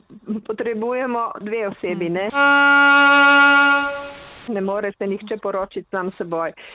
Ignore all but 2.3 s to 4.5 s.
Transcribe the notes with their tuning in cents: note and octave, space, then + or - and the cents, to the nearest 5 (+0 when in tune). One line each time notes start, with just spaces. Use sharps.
C#4 +35